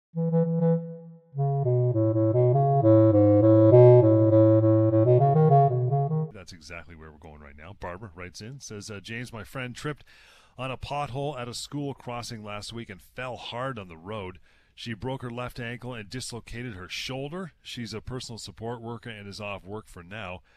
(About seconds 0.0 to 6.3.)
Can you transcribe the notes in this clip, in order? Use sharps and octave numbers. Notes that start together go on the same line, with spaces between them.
E3
E3
E3
E3
C#3
B2
A2
A2
B2
C#3
A2
G#2
A2
B2
A2
A2
A2
A2
B2
C#3
D#3
C#3
B2
C#3
D#3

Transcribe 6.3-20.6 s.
That's exactly where we're going right now. Barbara writes in says uh, James, my friend tripped on a pothole at a school crossing last week and fell hard on the road. She broke her left ankle and dislocated her shoulder. She's a personal support worker and is off work for now.